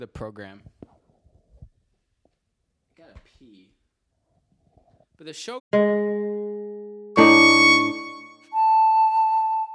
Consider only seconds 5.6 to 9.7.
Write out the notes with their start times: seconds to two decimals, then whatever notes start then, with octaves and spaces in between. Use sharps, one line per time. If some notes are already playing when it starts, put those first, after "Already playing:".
5.73 G#3
7.17 A2 D4 D#4 C#6
8.53 A5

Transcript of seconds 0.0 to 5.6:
of the program. I gotta pee. But the show